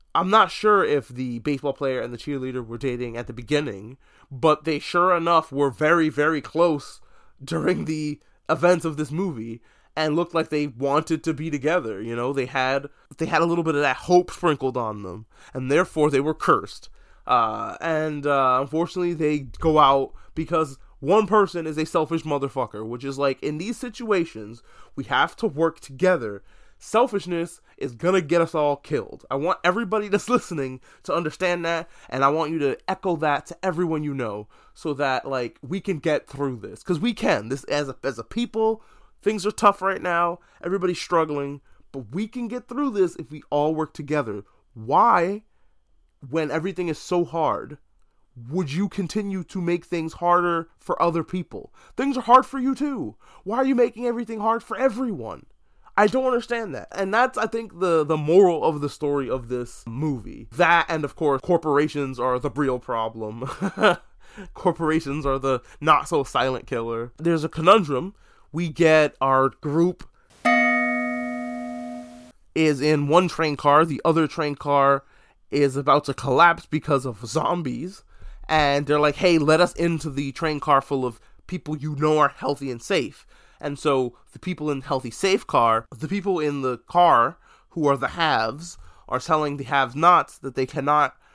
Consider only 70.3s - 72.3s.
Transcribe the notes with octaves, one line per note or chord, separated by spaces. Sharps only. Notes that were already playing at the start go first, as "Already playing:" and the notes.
B3 D#5 F5 D#6 A#6 C#7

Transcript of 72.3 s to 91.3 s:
is in one train car, the other train car is about to collapse because of zombies and they're like, hey, let us into the train car full of people you know are healthy and safe. And so the people in healthy safe car, the people in the car who are the haves, are telling the have nots that they cannot